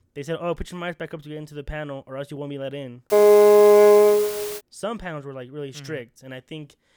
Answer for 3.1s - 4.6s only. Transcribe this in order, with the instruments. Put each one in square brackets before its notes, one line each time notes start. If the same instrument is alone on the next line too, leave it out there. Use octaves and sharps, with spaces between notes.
[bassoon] G#3